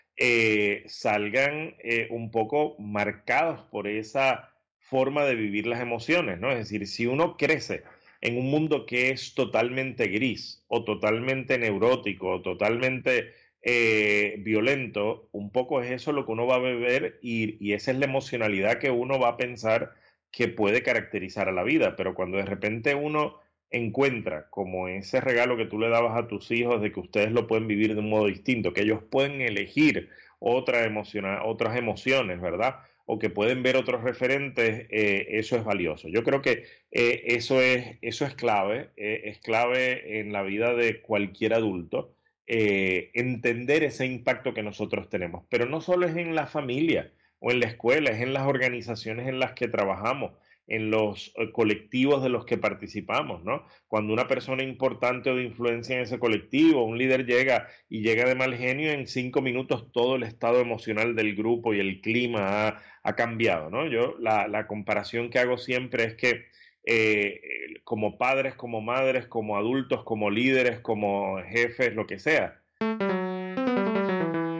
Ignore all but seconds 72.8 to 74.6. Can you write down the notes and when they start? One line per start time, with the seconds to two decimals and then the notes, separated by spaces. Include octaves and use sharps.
72.81 A3
73.00 G3
73.09 F#3
73.57 C4
73.67 B3
73.77 G3
73.86 A3
73.95 G3
74.09 F#3
74.20 E3
74.34 E3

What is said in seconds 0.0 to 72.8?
eh, salgan eh, un poco marcados por esa forma de vivir las emociones, ¿no? Es decir, si uno crece en un mundo que es totalmente gris o totalmente neurótico o totalmente eh, violento, un poco es eso lo que uno va a beber y, y esa es la emocionalidad que uno va a pensar que puede caracterizar a la vida, pero cuando de repente uno encuentra como ese regalo que tú le dabas a tus hijos de que ustedes lo pueden vivir de un modo distinto, que ellos pueden elegir otra otras emociones, ¿verdad? O que pueden ver otros referentes, eh, eso es valioso. Yo creo que eh, eso, es, eso es clave, eh, es clave en la vida de cualquier adulto, entender ese impacto que nosotros tenemos, pero no solo es en la familia, o en la escuela, es en las organizaciones en las que trabajamos, en los eh, colectivos de los que participamos, ¿no? Cuando una persona importante o de influencia en ese colectivo, un líder llega y llega de mal genio, en cinco minutos todo el estado emocional del grupo y el clima ha, cambiado, ¿no? Yo la, comparación que hago siempre es que eh, como padres, como madres, como adultos, como líderes, como jefes, lo que sea,